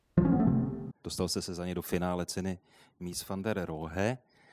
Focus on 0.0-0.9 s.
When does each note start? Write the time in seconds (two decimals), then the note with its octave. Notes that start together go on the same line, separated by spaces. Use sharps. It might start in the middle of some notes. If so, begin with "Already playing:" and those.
0.18 F3
0.25 C#4
0.32 B3
0.40 A3
0.47 C3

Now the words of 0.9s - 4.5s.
Dostal jste se za ně do finále ceny Mies van der Rohe.